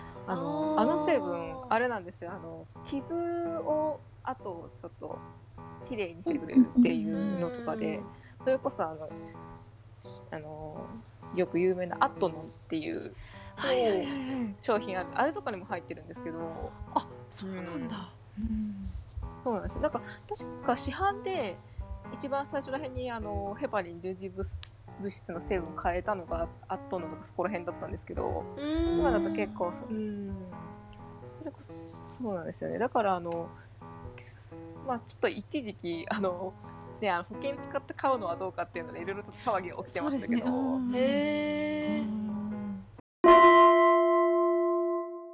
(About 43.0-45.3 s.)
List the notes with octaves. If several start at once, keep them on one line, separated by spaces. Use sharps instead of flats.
F4 E5 C6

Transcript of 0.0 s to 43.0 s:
あのあの成分あれなんですよ。あの傷をあとちょっと綺麗にしてくれるっていうのとかでそれこそあのあのよく有名なアットノンっていう商品あるあれとかにも入ってるんですけど。あそうなんだ、うん。そうなんです。なんか確か市販で一番最初ら辺にあのヘパリン類似物物質の成分変えたのがアットノンとかそこら辺だったんですけど。うん。今だと結構そうん。それこそそうなんですよね。だからあのまあちょっと一時期あのねあの保険使って買うのはどうかっていうのでいろいろと騒ぎが起きてましたけど、うん。へえうん